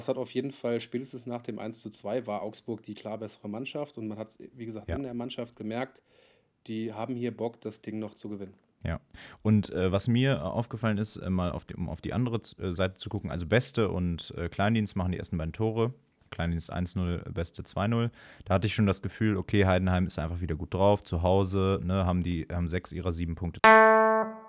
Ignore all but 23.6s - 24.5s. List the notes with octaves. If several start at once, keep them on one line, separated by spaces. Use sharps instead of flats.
A3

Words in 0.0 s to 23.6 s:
es hat auf jeden Fall spätestens nach dem 1-2 war Augsburg die klar bessere Mannschaft. Und man hat, wie gesagt, ja. in der Mannschaft gemerkt, die haben hier Bock, das Ding noch zu gewinnen. Ja, und äh, was mir aufgefallen ist, äh, mal auf die, um auf die andere äh, Seite zu gucken, also Beste und äh, Kleindienst machen die ersten beiden Tore. Kleindienst 1-0, Beste 2-0. Da hatte ich schon das Gefühl, okay, Heidenheim ist einfach wieder gut drauf. Zu Hause ne, haben die haben sechs ihrer sieben Punkte